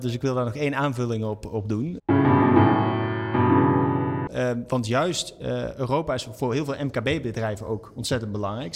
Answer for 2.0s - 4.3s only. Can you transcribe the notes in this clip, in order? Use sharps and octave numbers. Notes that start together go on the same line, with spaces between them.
A2 C#3
G2 B2
G2 B2
F#2 A2
G2 B2
C#3 E3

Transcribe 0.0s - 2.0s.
Dus ik wil daar nog één aanvulling op, op doen.